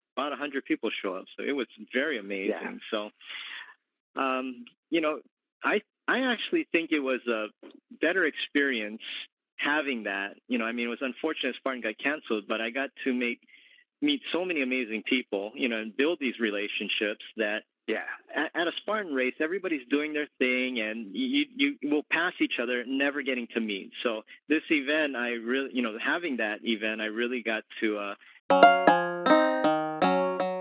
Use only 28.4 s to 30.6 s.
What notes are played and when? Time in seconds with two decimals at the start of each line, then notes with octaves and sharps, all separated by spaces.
28.50 F#3 C#4
28.63 F5
28.87 F3 G#5
29.26 C4 D#4
29.64 D#3
30.02 F#3 C#4
30.40 F#3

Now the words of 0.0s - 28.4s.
about a hundred people show up. So it was very amazing. Yeah. So, um, you know, I, I actually think it was a better experience having that. You know, I mean, it was unfortunate Spartan got canceled, but I got to make, meet so many amazing people, you know, and build these relationships that Yeah. at, at a Spartan race, everybody's doing their thing, and you you will pass each other, never getting to meet. So this event, I really, you know, having that event, I really got to, uh,